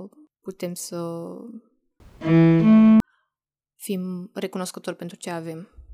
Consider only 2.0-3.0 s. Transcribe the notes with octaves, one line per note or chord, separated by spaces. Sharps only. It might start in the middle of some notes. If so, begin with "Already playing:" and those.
E3
A3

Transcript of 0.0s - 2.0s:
putem să